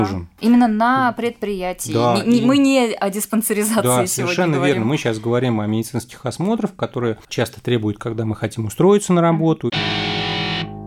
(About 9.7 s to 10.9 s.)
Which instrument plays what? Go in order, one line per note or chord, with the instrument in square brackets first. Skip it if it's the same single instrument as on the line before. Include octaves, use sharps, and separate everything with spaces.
[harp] G#1 G5 [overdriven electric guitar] E3 F#4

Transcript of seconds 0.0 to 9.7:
нужен. Именно на предприятии. Да, не, и... Мы не о диспансеризации да, сегодня совершенно говорим. верно. Мы сейчас говорим о медицинских осмотрах, которые часто требуют, когда мы хотим устроиться на работу